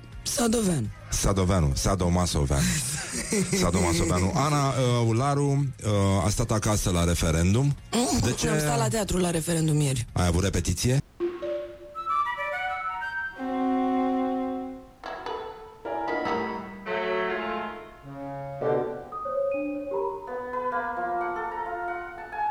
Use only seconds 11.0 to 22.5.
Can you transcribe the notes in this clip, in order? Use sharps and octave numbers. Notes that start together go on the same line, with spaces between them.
F4
D5
E6
D6
B5
D5
F#5
E6
A#5
G6
C4 F#4
E3 E4 F#4
A4 B4
E4 A#4 D5 G#5
A#3 B3 D4 F4 D#5 B5
A2 D#3 G3 D#4 E4 E6
F#3 A3
D#3 G#3 A3 F4
C#3
B2 D3 C4 G4
D#6
C5 C#5
D4 D#7
C#5
G4 A#4 A#5 B5
B3
B4
A#3
F3
F#5
A4
A#5
F4
F#5
A5
G#5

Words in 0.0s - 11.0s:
Sadovean. Sadoveanu, Sadomasoveanu Sadomasoveanu Ana uh, Ularu uh, a stat acasă la referendum De ce? Am stat la teatru la referendum ieri. Ai avut repetiție?